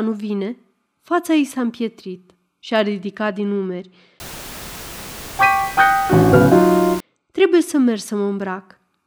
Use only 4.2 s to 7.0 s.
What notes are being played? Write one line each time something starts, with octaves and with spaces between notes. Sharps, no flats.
G5 C#6 D6 G6 B6 D#7
G5 D#6 F#6 G6 A#6 C#7
A1 D4 F#4
D1 C#3 B3 F6
F#3 D#4 F4